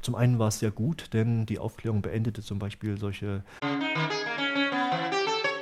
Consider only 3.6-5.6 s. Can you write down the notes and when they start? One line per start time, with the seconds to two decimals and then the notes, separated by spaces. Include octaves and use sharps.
3.62 C#3
3.81 D#4
3.95 D#3
4.10 G#4
4.26 A#3
4.38 C#4
4.55 C#4
4.72 B3
4.92 E3
5.12 G4
5.27 A4
5.44 C#5